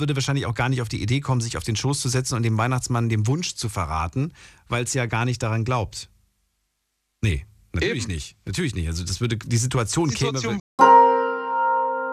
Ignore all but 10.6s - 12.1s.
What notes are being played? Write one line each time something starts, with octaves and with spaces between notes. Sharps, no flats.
C4 A#4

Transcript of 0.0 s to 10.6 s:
würde wahrscheinlich auch gar nicht auf die Idee kommen, sich auf den Schoß zu setzen und dem Weihnachtsmann den Wunsch zu verraten, weil es ja gar nicht daran glaubt. Nee, natürlich nicht. Natürlich nicht. Also das würde, die Situation, Die Situation